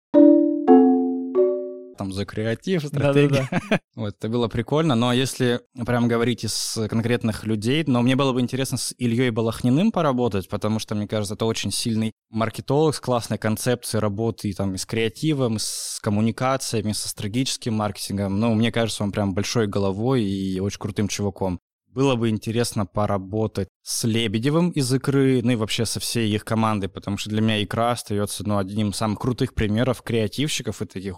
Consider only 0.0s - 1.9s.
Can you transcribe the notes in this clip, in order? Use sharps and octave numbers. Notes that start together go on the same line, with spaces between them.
D4 E4 D5
C4 F4 A4 F#5
F#4 D5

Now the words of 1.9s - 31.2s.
там за креатив, стратегию. Вот, это было прикольно, но если прям говорить из конкретных людей, но мне было бы интересно с Ильей Балахниным поработать, потому что, мне кажется, это очень сильный маркетолог с классной концепцией работы там, и с креативом, и с коммуникациями, со стратегическим маркетингом. Ну, мне кажется, он прям большой головой и очень крутым чуваком. Было бы интересно поработать с Лебедевым из «Икры», ну и вообще со всей их командой, потому что для меня «Икра» остается ну, одним из самых крутых примеров креативщиков и таких